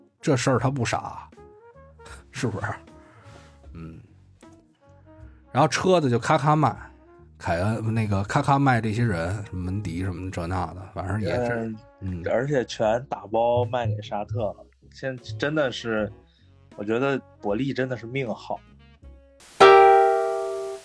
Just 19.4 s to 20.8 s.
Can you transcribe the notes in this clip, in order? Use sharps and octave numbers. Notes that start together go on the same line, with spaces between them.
G4 A#4 E5 G5